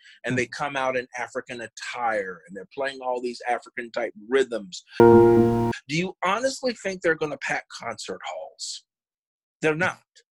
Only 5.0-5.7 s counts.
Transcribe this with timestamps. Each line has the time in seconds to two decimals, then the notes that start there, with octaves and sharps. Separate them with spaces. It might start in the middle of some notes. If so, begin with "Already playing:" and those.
Already playing: A#2 A#4
5.13 A#2
5.37 A#2